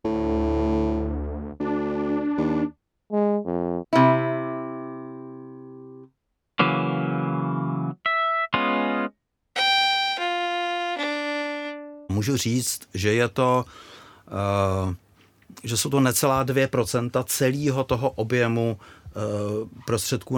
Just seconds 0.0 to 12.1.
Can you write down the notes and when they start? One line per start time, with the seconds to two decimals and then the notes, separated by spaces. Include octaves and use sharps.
0.05 D2 A2
1.60 D2 D4
2.37 D#2
3.12 G#3
3.45 F2
3.93 C3 E4
6.59 C#3 E3 F#3 A#3
8.06 E5
8.54 G#3 B3 C#4 F4
9.56 G5
10.19 F4
10.98 D4